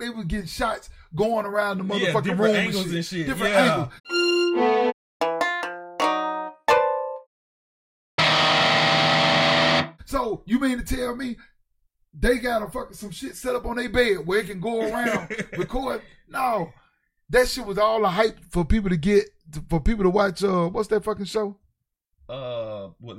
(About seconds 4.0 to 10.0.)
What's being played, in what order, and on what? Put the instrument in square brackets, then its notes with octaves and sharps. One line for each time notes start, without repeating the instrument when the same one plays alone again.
[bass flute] F4 [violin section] F6
[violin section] A3 B3
[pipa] E3
F4
F3
F#3 D#4 D5
B4 C5 D5 A5
[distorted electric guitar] E2 D#3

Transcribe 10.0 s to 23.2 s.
So you mean to tell me they got a fucking some shit set up on their bed where it can go around record? No, that shit was all a hype for people to get for people to watch. Uh, what's that fucking show? Uh, what